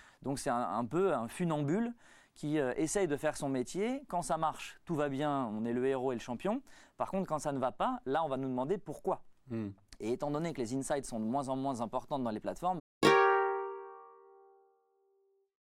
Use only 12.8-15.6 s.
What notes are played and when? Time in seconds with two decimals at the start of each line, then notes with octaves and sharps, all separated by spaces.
13.03 G4 A#4 C#5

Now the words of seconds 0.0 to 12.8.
Donc c'est un, peu un funambule qui euh, essaye de faire son métier. Quand ça marche, tout va bien, on est le héros et le champion. Par contre, quand ça ne va pas, là, on va nous demander pourquoi. Hmm. Et étant donné que les insights sont de moins en moins importantes dans les plateformes,